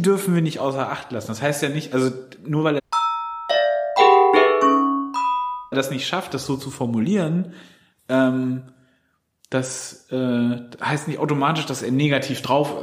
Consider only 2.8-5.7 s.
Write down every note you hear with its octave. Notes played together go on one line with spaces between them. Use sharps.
A#5 E6
D5 E5 F5
G4 G#4 A#4 F#5 G5 B5
D#4 G#4 A4 B4 E5
C#4 C#6
B5 D#6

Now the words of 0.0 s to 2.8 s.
dürfen wir nicht außer Acht lassen. Das heißt ja nicht, also nur weil er